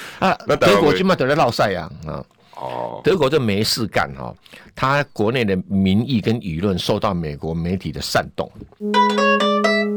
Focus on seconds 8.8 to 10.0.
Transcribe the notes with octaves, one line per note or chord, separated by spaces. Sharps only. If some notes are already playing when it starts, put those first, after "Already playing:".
Already playing: G#3
B4
B4
C#5
G#3 D5
E5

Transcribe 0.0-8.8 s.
啊，那德国今嘛都在闹赛啊啊！哦，德国就没事干哈，他国内的民意跟舆论受到美国媒体的煽动，